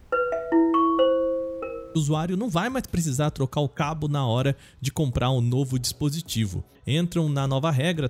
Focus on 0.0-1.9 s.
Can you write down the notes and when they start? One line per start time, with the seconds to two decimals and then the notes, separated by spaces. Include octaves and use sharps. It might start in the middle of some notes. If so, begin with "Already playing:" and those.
0.12 B4
0.32 E5
0.52 E4
0.74 C#6
0.99 C5
1.62 A#4